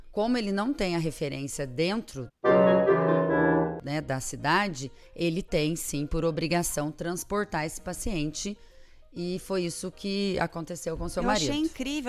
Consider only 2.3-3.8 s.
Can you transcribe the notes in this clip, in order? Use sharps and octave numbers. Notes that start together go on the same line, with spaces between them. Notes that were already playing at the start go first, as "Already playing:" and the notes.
C#2 B2 F#3 F4 G4
F#4 G#4
F#2 C#3 E3 F4 G4
D#4 F4
D#2 C#3 E3 D4 E4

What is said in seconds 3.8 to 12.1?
né, da cidade, ele tem sim por obrigação transportar esse paciente e foi isso que aconteceu com seu Eu marido. Eu achei incrível,